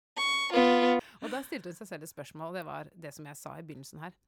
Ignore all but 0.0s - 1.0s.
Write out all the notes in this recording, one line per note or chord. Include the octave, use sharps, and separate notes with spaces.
C#6
B3 F4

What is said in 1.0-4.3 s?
Og der stilte hun seg selv et spørsmål, og det var det som jeg sa i begynnelsen her.